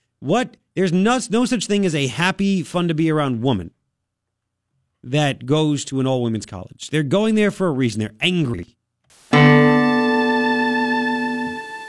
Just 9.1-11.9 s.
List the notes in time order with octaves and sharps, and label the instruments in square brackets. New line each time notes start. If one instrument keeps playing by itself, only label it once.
[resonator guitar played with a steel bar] D3 [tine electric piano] B3 [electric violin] A5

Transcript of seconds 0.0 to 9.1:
What? There's no, no such thing as a happy, fun to be around woman that goes to an all women's college. They're going there for a reason. They're angry.